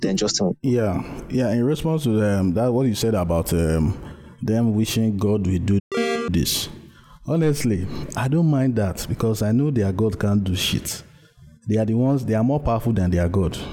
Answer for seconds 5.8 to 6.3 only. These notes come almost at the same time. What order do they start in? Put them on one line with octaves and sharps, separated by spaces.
G4 A#4 A#3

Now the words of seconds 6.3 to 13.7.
this. Honestly, I don't mind that because I know their God can't do shit. They are the ones, they are more powerful than their God,